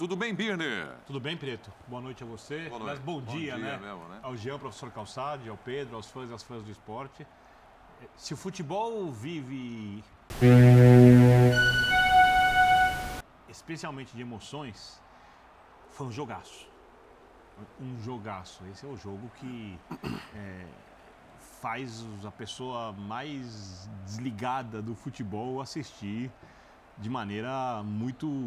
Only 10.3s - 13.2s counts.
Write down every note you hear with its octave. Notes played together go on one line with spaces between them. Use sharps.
B2
F#6
F#5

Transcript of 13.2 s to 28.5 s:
especialmente de emoções, foi um jogaço. Um jogaço. Esse é o jogo que é, faz a pessoa mais desligada do futebol assistir de maneira muito